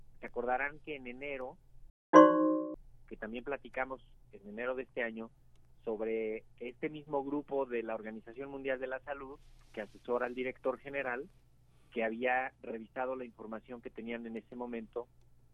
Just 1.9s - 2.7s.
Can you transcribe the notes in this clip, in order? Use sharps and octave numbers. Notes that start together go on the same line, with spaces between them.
D#4 F#4 C5 D5 C6 C#6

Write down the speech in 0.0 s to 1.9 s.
se acordarán que en enero,